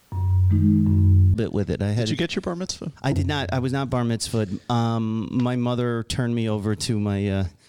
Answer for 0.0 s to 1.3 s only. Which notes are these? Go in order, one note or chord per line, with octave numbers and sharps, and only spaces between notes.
F#2
D#3 G#3 D#4
F#2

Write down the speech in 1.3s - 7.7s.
bit with it. I had Did you get your bar mitzvah? I did not. I was not bar mitzvahed. Um, my mother turned me over to my uh,